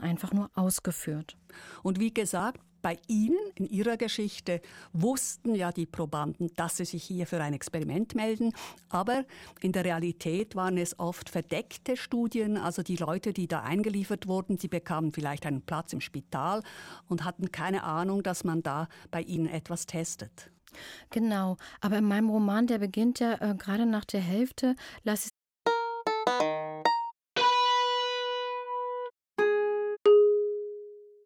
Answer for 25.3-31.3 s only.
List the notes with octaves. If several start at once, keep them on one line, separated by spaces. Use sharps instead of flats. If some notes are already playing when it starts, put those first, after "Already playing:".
A#4
A4
B3
D#3
A#5
B4 B5
G#4
G#4